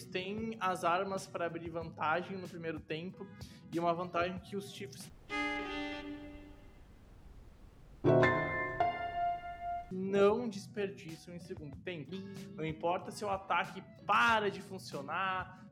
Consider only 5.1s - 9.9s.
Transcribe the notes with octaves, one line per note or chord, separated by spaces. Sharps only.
D4 G#4
D4 G4
B2 D#3 D#4 F#4 C5 E5
C6 A6 C7
F5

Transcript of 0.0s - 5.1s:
têm as armas para abrir vantagem no primeiro tempo e uma vantagem que os Chiefs